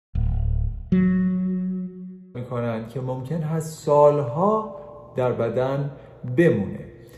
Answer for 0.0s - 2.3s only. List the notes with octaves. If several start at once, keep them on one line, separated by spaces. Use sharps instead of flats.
D1
F#3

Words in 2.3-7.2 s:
می‌کنن که ممکن هست سالها در بدن بمونه.